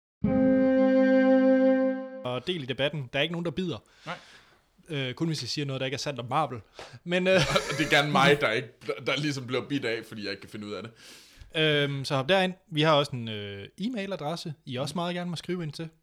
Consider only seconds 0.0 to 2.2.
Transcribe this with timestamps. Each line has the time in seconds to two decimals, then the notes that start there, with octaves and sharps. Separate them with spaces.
0.24 G#3 C4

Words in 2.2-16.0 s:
og del i debatten. Der er ikke nogen, der bider. Nej. Øh, kun hvis I siger noget, der ikke er sandt om Marvel. Men øh, Og det er gerne mig, der, ikke, der, ligesom bliver bidt af, fordi jeg ikke kan finde ud af det. øh, så hop derind. Vi har også en øh, e-mailadresse, I også meget gerne må skrive ind til.